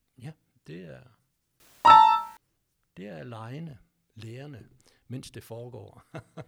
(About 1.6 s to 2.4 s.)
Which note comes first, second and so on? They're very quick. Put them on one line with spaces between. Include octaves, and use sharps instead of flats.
A#5 E6 A5